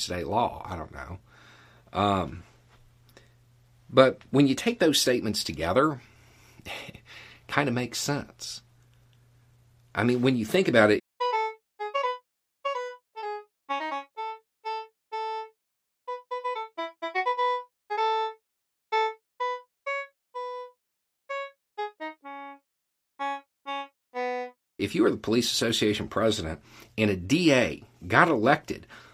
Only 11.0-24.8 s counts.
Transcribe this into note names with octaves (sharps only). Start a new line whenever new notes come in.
B4
A4
G#4
C#5
B4
C#5
B4
A4
G#4
C#4
D#4
C#4
A4
A4
A4
B4
B4
B4
A4
E4
E4
F#4
B4
B4
G#4
A4
A4
B4
C#5
B4
C#5
G#4
D#4
C#4
C#4
C#4
B3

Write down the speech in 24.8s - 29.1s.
if you were the police association president and a DA got elected